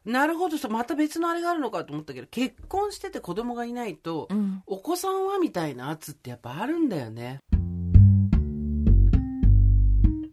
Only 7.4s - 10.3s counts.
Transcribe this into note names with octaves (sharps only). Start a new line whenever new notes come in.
F2
G2
D2
F#1
C4
G1
D#4